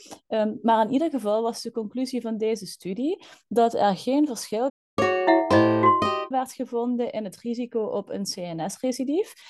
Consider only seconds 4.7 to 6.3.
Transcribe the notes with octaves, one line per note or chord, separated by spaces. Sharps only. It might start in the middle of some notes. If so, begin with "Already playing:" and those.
F#4 G#4 C#5 D6
E4 E5 F#5
A2 G4 C5 D#5 B5
F#4 C6
G4 D#5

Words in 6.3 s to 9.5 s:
werd gevonden in het risico op een CNS-recidief.